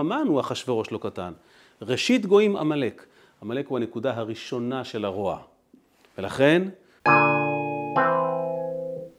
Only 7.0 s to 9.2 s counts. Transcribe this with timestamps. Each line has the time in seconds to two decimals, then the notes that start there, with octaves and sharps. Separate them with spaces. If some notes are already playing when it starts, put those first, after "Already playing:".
7.06 A#2 D3 G#5
7.96 E3 C4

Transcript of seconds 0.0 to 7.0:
המן הוא אחשורוש לא קטן. ראשית גויים עמלק. עמלק הוא הנקודה הראשונה של הרוע. ולכן,